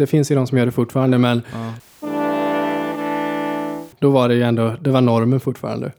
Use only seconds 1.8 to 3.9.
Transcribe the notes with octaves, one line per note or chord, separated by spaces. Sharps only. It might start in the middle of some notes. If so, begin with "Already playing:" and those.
G2 E3 A3 D4
E3 A3 D4